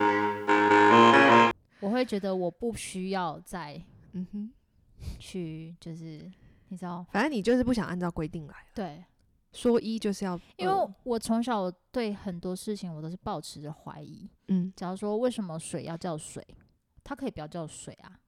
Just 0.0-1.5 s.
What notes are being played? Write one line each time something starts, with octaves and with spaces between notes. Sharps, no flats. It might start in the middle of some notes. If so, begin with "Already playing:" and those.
Already playing: G#2
G#2
G#2
A#2
C#3
A#2